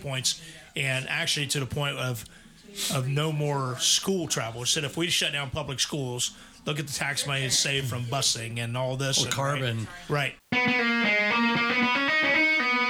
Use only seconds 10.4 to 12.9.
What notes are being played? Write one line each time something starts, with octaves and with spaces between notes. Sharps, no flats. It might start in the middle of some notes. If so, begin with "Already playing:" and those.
B3
B3
A#3
G#3
A#3
A#3
B3
B3
C#4
D#4
C#4
D#4
B3